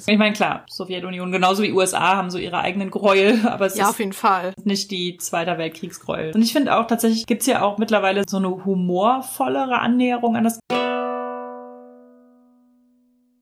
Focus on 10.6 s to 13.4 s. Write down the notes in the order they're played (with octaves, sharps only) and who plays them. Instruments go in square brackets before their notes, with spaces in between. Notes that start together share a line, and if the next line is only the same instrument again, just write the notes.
[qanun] B3 D5 E5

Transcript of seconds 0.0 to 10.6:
Ich meine, klar, Sowjetunion genauso wie USA haben so ihre eigenen Gräuel, aber es ja, ist auf jeden Fall. nicht die Zweiter Weltkriegsgräuel. Und ich finde auch tatsächlich gibt's ja auch mittlerweile so eine humorvollere Annäherung an das